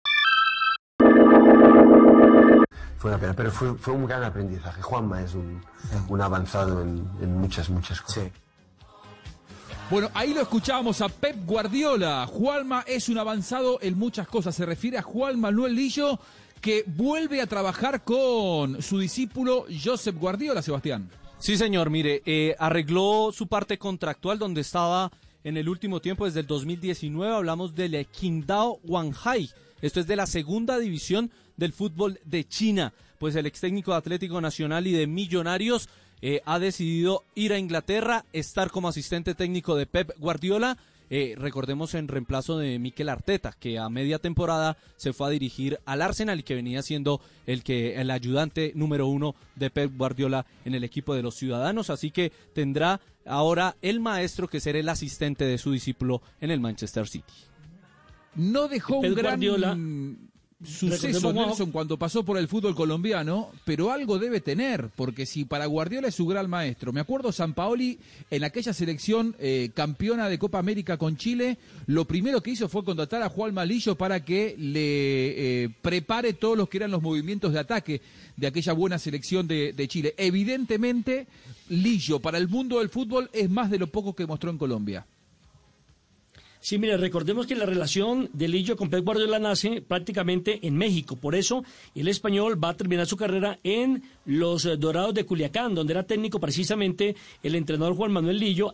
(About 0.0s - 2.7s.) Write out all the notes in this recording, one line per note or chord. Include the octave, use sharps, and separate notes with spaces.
D6 A6
E6 G6
A#3 C4 D#4 E4 G#4 D5